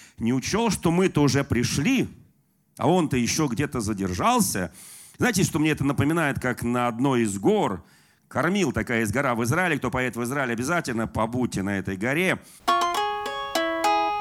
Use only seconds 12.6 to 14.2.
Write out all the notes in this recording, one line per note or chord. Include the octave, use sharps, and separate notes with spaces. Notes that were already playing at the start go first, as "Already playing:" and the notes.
F4 C#6
C6
G#4 C#6
C#5
E4
G#4